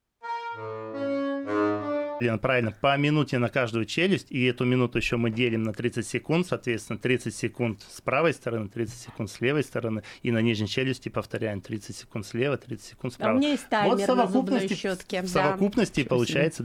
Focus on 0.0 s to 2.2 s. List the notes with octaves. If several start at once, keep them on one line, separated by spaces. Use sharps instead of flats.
A#4
A2
C#4
G#2
D4